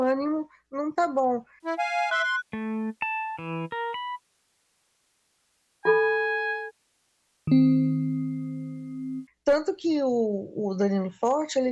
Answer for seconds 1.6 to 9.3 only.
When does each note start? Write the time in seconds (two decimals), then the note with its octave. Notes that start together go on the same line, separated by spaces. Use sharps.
1.65 E4
1.79 F5 G#5
2.11 E5 C6 F#6
2.24 C6
2.53 A3
3.02 A5
3.39 E3
3.72 A#4
3.94 B5
5.85 F4 A4 G#5 B5
7.47 D#3 C4